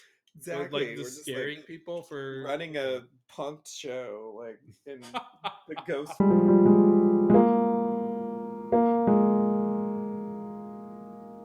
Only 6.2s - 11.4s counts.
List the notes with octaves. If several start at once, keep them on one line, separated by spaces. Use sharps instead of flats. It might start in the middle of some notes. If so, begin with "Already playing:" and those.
Already playing: G3 G#3
F3
G3
G#3
G#3
A#3
A#3
G#3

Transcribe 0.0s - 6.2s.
exactly. like just just scaring like people for running a punked show, like in the ghost